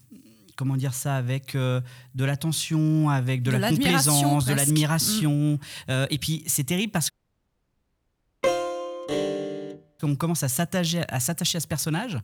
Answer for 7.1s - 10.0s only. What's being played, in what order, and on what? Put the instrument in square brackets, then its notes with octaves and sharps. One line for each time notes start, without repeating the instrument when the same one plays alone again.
[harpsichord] D#4 F4 F5 [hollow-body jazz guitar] C5
[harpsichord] D3 D#3 G3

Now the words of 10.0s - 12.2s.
qu'on commence à s'attacher à ce personnage.